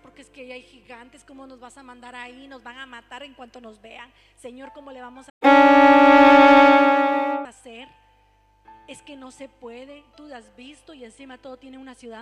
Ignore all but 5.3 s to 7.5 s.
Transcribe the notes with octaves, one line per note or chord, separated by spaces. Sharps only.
C#4 D4